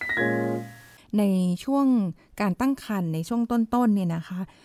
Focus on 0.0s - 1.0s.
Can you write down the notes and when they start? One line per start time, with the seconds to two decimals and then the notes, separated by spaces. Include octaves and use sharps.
0.01 B6
0.09 A#6
0.17 A#2 G#3 C#4 G#6